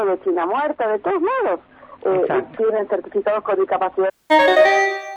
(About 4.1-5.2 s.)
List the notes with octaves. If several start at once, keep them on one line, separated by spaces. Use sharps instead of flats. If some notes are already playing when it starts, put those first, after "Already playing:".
D#4
C#5
F#4
D#5
G4